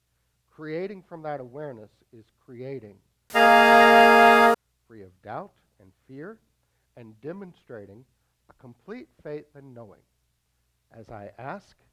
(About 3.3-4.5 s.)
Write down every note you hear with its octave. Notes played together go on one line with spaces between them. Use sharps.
A#3 G#4 D#5 F5 A#5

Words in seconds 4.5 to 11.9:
free of doubt and fear and demonstrating a complete faith and knowing. As I ask